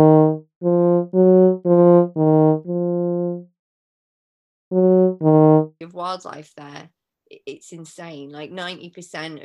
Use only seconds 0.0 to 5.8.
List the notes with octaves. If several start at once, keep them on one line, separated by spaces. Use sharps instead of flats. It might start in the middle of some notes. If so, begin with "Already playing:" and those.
Already playing: D#3
F3
F#3
F3
D#3
F3
F#3
D#3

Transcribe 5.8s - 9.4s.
of wildlife there. It's insane. Like 90%